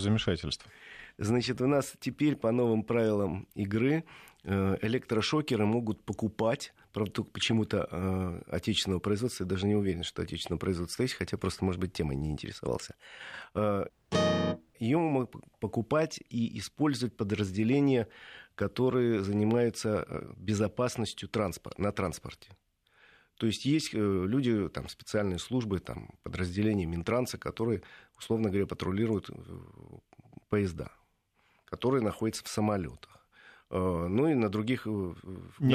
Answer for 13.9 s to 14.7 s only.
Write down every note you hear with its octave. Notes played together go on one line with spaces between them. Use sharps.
F#2 B2 E3 A3 A#4 D#5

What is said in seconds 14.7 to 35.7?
Ее могут покупать и использовать подразделения которые занимаются э, безопасностью транспорт, на транспорте. То есть есть э, люди, там, специальные службы, там, подразделения Минтранса, которые, условно говоря, патрулируют э, поезда, которые находятся в самолетах. Э, ну и на других э, не